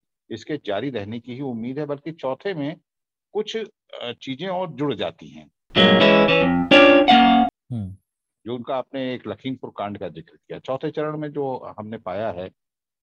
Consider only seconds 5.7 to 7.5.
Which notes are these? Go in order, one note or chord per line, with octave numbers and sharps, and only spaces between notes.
G2 A#2 F#3 G#3 A#3
E3 G#3 C#4 E4
E3 C#4
F2
C#4 D4 F4 G4 C#5 D5
A#3 C#4 F5 F#5